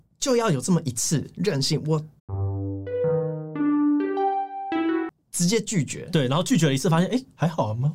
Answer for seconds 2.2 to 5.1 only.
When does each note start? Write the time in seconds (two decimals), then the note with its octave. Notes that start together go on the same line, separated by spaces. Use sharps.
2.29 G2
2.87 B4
3.04 D#3
3.55 D4
4.00 G4
4.17 G5
4.72 E4
4.89 F#4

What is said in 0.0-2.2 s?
就要有这么一次任性，我